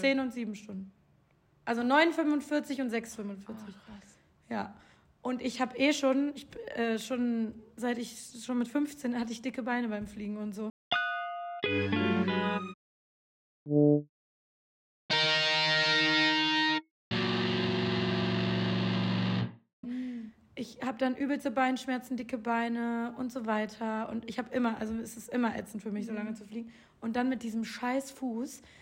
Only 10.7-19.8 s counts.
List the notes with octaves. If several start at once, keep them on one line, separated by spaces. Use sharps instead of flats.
F5 D#6 F#6
G2 D4 G#4 B4 G#6
F#3 G3 A3 F4
G#3 B4 D#6
D3
D#4 A#4
A#2 F#3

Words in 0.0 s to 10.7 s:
10 und 7 Stunden. Also 9,45 und 6,45. Oh, krass. Ja. Und ich habe eh schon, ich, äh, schon, seit ich schon mit 15 hatte ich dicke Beine beim Fliegen und so.